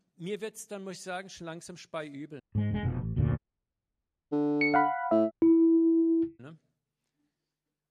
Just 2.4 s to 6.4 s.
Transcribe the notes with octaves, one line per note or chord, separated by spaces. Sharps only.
G#2 G#3
E1 G#3
F1 F2 B2 F3
A1
F1 D2 A#2 C#3
D3
C#7
F5 F#5 B5
A2 E5
E4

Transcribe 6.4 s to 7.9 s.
Ne?